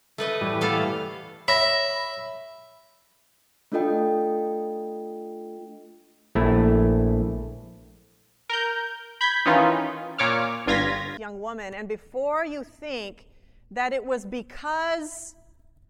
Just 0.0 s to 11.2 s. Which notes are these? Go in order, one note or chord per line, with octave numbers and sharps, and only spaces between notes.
A3 B4 D#5
A2 E3 G3
B3 A4 F5
C#5 E5 B5 A#6
A3 D4 F4 A4 D#5 G5
A#1 A3 E4
A#4 G6
B5 G6 G#6 B6
D#3 E3 C#4 D#4 F4
A#2 C#5 D6 F6
G1 G2 F4 G#6 A#6 B6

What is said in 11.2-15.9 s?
young woman. And before you think that it was because